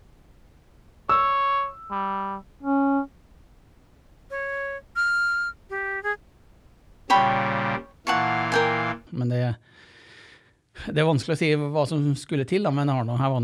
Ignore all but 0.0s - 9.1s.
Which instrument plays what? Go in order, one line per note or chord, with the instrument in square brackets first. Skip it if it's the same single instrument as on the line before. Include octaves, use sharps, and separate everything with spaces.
[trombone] C#5 [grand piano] E6
[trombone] G3
[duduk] C#4
[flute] C#5
F6
G4
G#4
[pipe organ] A#2 C#3 G3 [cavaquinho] C#5 G5 B5
[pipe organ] A#2 E3 F5 [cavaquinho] F#5 A5 C#6
[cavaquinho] A#4 G5 G#5